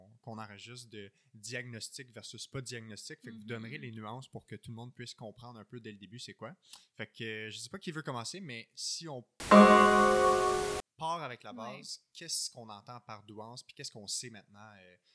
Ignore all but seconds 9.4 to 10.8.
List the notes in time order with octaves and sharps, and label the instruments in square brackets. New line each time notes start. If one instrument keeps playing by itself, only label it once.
[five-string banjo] G#3 [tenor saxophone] F#4 [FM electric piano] C5 C#6 D6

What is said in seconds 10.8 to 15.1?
part avec la base, qu'est-ce qu'on entend par douance? Puis qu'est-ce qu'on sait maintenant euh,